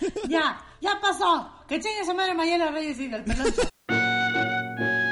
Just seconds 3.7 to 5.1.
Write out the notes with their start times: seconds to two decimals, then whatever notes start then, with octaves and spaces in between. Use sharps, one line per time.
3.89 A#2 F#3 C#4 F#4 A#4 F#5
4.34 A#2 F#3 C#4 F#4 A#4
4.78 A#2 F#3 C#4 F#4 A#4 G#5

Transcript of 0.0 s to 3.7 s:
ya, ya pasó. Que chingue su madre Mayela Reyes y del peloncho.